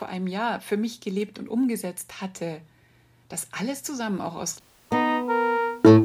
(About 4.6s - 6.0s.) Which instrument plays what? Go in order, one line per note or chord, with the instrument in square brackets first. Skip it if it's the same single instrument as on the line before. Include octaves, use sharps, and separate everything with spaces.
[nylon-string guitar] B3 [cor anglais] D#4
[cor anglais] A#4
[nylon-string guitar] A2 A4 [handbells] E4